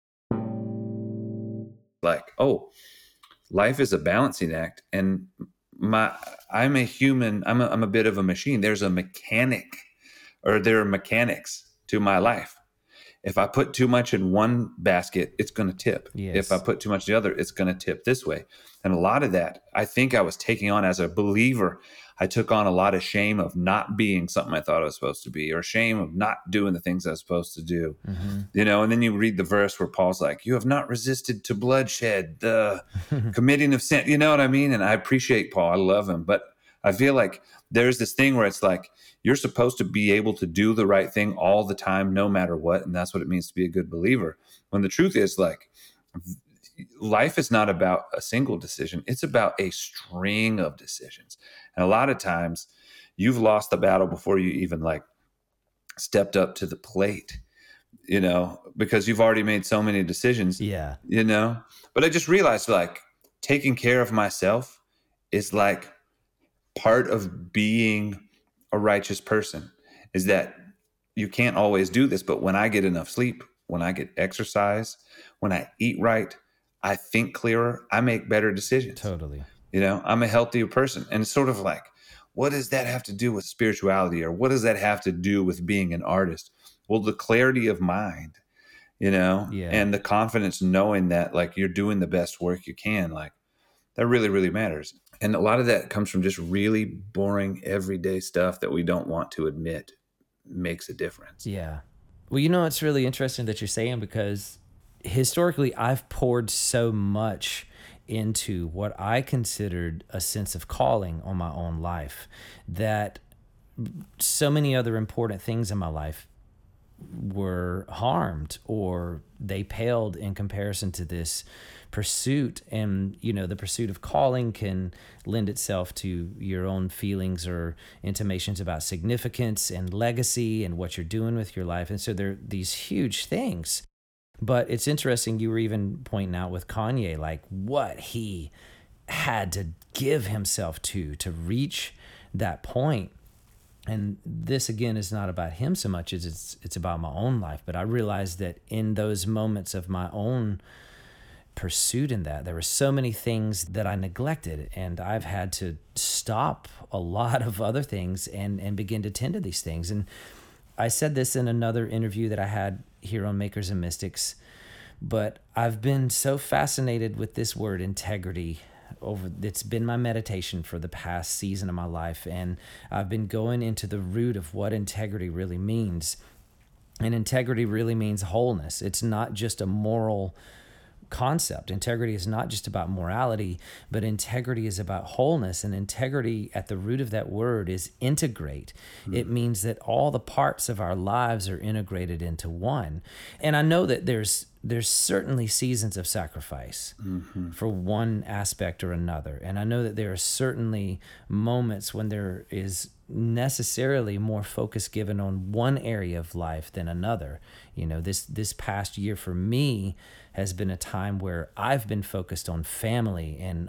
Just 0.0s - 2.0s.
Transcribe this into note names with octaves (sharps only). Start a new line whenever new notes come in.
A2 C3 G3